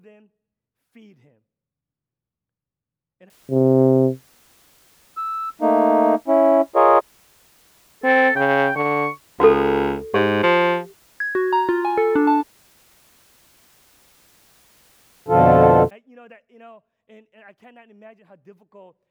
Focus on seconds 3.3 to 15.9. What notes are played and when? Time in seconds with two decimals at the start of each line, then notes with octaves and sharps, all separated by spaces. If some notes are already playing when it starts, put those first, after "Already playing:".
3.51 C3
5.17 E6
5.61 A3 A#3 D#4
6.28 C#4 E4
6.76 F4 G#4 A#4 C#5 D#5
8.04 C4 A4
8.36 C#3 G5
8.76 D3 C#6
9.40 C#2 F#4 A4
10.14 G#2 G4
10.43 F3
11.20 G#6
11.35 F#4
11.53 A#5
11.69 F4
11.85 G#5
11.97 A4
12.15 D4
12.27 A5
15.29 F2 B2 D3 F3 F4 A4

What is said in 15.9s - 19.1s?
I, you know, that, you know, and, and I cannot imagine how difficult